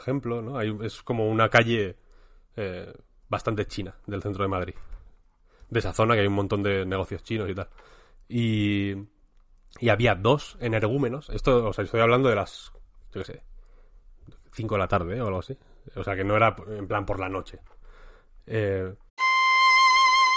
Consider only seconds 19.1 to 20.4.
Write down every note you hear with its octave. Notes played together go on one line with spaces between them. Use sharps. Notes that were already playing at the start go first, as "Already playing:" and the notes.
C6